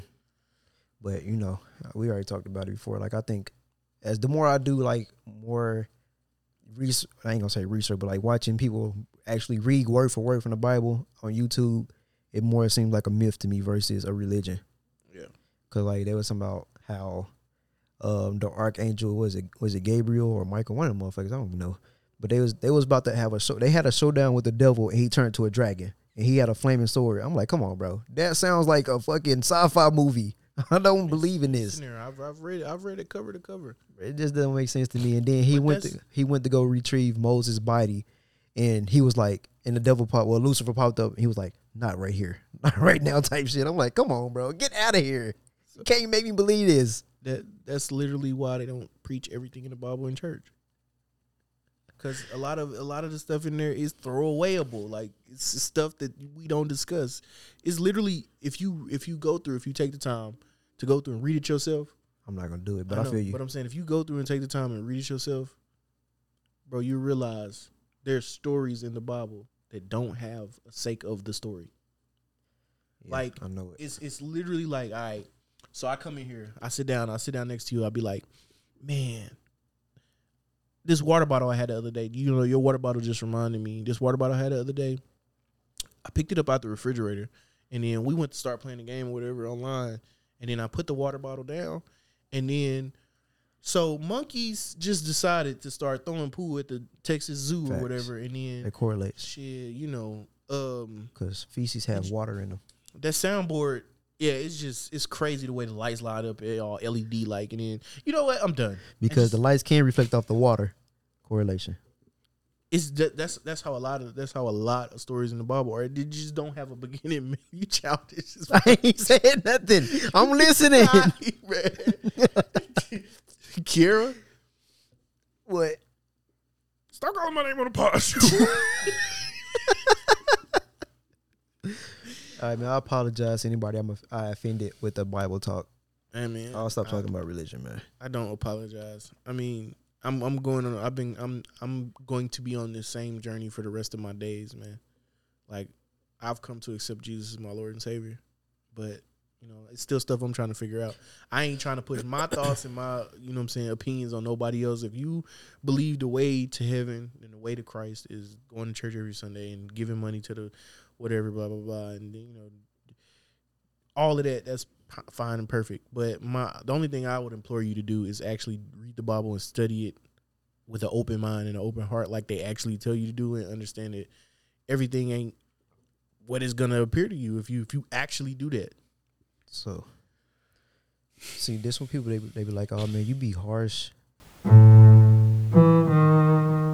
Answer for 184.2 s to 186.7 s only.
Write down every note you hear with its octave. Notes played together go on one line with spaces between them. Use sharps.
A2
E3
D#3